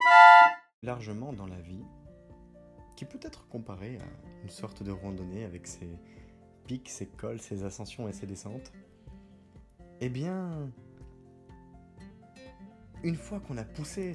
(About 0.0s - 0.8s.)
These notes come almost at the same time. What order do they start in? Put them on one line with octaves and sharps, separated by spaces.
B5 F5 A5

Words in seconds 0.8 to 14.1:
largement dans la vie, qui peut être comparé à une sorte de randonnée avec ses pics, ses cols, ses ascensions et ses descentes, eh bien, une fois qu'on a poussé